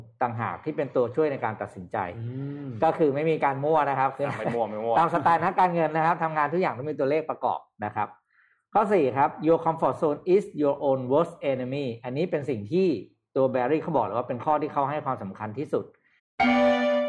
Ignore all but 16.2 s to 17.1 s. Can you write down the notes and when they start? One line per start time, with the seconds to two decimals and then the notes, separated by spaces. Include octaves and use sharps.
16.40 B3 D5 F5 G5 C#7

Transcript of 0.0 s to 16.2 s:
ต่างหากที่เป็นตัวช่วยในการตัดสินใจก็คือไม่มีการมั่วนะครับคือไม่มั่วไม่มั่วตามสไตล์นักการเงินนะครับทำงานทุกอย่างต้องมีตัวเลขประกอบนะครับ ข้อสี่ครับ your comfort zone is your own worst enemy อันนี้เป็นสิ่งที่ ตัวแบร์รี่เขาบอกเลยว่าเป็นข้อที่เขาให้ความสำคัญที่สุด